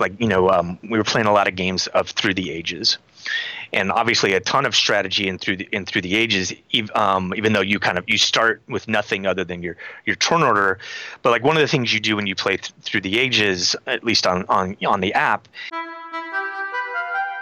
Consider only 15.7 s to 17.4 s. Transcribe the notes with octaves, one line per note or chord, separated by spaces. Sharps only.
E4
E4
G4
G4
B4
F5
G5